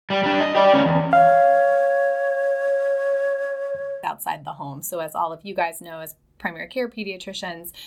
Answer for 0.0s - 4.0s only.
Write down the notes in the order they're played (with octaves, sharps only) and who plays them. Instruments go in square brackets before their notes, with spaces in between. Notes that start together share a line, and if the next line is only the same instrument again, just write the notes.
[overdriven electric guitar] G3
G3 D4
D#5
G4 D5
D2 C#4
E2
[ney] C#5 [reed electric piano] F5